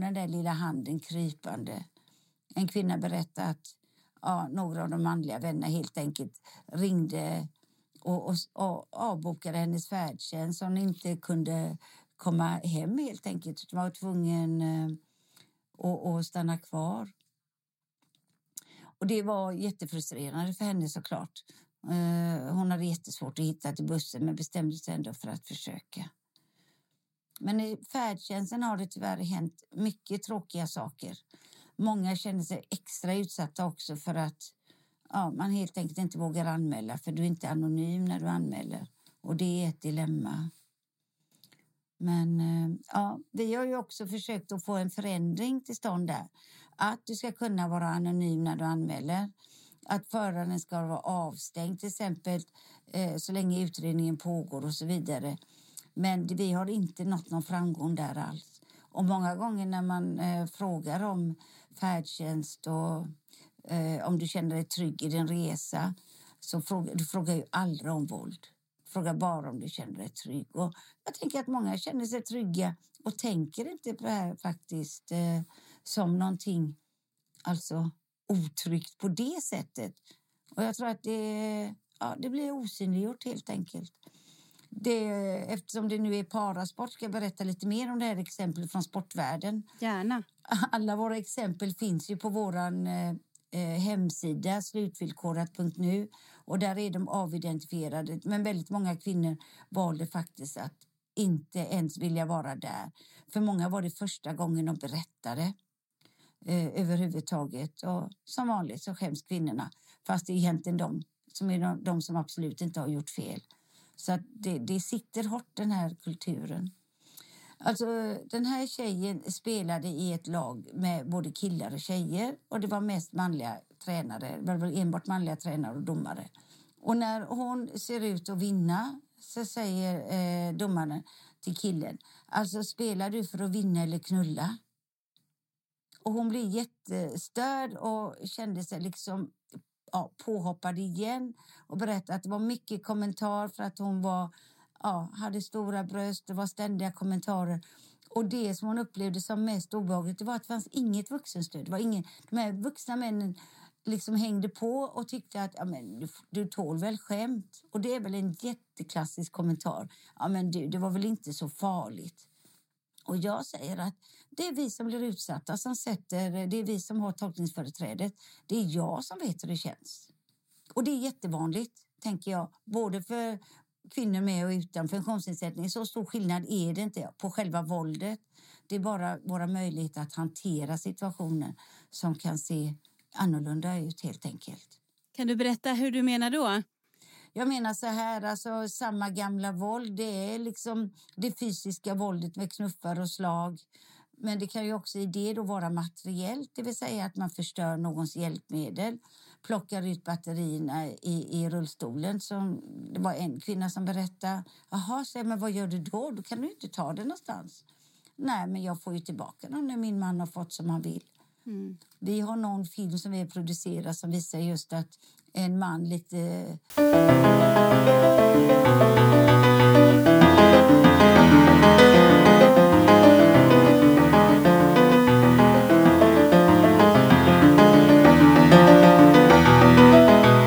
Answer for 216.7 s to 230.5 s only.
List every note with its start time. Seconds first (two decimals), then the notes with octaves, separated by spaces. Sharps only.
216.77 D4
216.93 E3
217.08 C3
217.24 G#3
217.40 E4
217.56 G#3
217.71 C3
217.87 C4
218.02 E4
218.18 A3
218.34 D3
218.49 C4
218.65 B2
218.81 A3
218.97 B2
219.12 D4
219.28 B2
219.43 B3
219.59 B2
219.75 D4
219.90 D4
220.06 E3
220.21 F2
220.38 G#3
220.53 C4
220.68 D3
220.84 F2
221.00 G#3
221.16 E2
221.31 D3
221.47 E2
221.62 G#3
221.78 B3
221.94 F3
222.10 D3
222.25 G#3
222.41 C4
222.56 F3
222.72 G#2
222.88 G#3
223.03 D4
223.19 E3
223.34 C3
223.50 B3
223.66 D4
223.82 D3
223.97 E2
224.13 G#3
224.28 D3
224.45 F3
224.60 D3
224.76 B3
224.92 B3
225.07 B2
225.23 E2
225.38 G#3
225.54 C4
225.70 E3
225.86 F2
226.01 A3
226.16 D4
226.32 F3
226.48 G#2
226.63 A3
226.79 G#3
226.95 C3
227.10 F2
227.27 F3
227.42 D3
227.58 G#3
227.73 D3
227.89 D4
228.05 E2
228.20 D3
228.36 E2
228.51 F3
228.67 D4
228.83 F3
228.99 D3
229.14 B3
229.30 E2
229.45 B2
229.61 E2
229.77 B3
229.92 E4
230.08 G#3
230.23 B2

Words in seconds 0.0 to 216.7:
den där lilla handen krypande. En kvinna berättade att ja, några av de manliga vännerna helt enkelt ringde och, och, och avbokade hennes färdtjänst så hon inte kunde komma hem helt enkelt. Hon var tvungen eh, att, att stanna kvar. Och det var jättefrustrerande för henne såklart. Eh, hon hade jättesvårt att hitta till bussen men bestämde sig ändå för att försöka. Men i färdtjänsten har det tyvärr hänt mycket tråkiga saker. Många känner sig extra utsatta också för att ja, man helt enkelt inte vågar anmäla för du är inte anonym när du anmäler. Och det är ett dilemma. Men eh, ja, vi har ju också försökt att få en förändring till stånd där. Att du ska kunna vara anonym när du anmäler. Att föraren ska vara avstängd till exempel eh, så länge utredningen pågår och så vidare. Men vi har inte nått någon framgång där alls. Och många gånger när man eh, frågar om färdtjänst och eh, om du känner dig trygg i din resa så frågar du frågar ju aldrig om våld. Fråga bara om du känner dig trygg. Och jag tänker att många känner sig trygga och tänker inte på det här faktiskt eh, som någonting alltså otryggt på det sättet. Och jag tror att det, ja, det blir osynliggjort helt enkelt. Det, eftersom det nu är parasport ska jag berätta lite mer om det här exemplet från sportvärlden. Gärna. Alla våra exempel finns ju på vår eh, eh, hemsida slutvillkorat.nu och där är de avidentifierade. Men väldigt många kvinnor valde faktiskt att inte ens vilja vara där. För många var det första gången de berättade eh, överhuvudtaget. Och som vanligt så skäms kvinnorna, fast det är egentligen de som är de, de som absolut inte har gjort fel. Så det, det sitter hårt, den här kulturen. Alltså, den här tjejen spelade i ett lag med både killar och tjejer och det var mest manliga tränare, det var enbart manliga tränare och domare. Och när hon ser ut att vinna så säger eh, domaren till killen, alltså spelar du för att vinna eller knulla? Och hon blev jättestörd och kände sig liksom ja, påhoppad igen och berättade att det var mycket kommentar för att hon var, ja, hade stora bröst, det var ständiga kommentarer. Och det som hon upplevde som mest obehagligt det var att det fanns inget vuxenstöd. Det var ingen, de här vuxna männen liksom hängde på och tyckte att ja, men, du, du tål väl skämt. Och det är väl en jätteklassisk kommentar. Ja, men du, det var väl inte så farligt. Och jag säger att det är vi som blir utsatta som sätter, det är vi som har tolkningsföreträdet. Det är jag som vet hur det känns. Och det är jättevanligt, tänker jag, både för kvinnor med och utan funktionsnedsättning. Så stor skillnad är det inte på själva våldet. Det är bara våra möjligheter att hantera situationen som kan se annorlunda ut helt enkelt. Kan du berätta hur du menar då? Jag menar så här, alltså samma gamla våld. Det är liksom det fysiska våldet med knuffar och slag. Men det kan ju också i det då vara materiellt, det vill säga att man förstör någons hjälpmedel, plockar ut batterierna i, i rullstolen. Som, det var en kvinna som berättade. Jaha, men vad gör du då? Då kan du inte ta det någonstans. Nej, men jag får ju tillbaka dem när min man har fått som han vill. Mm. Vi har någon film som vi producerat som visar just att en man lite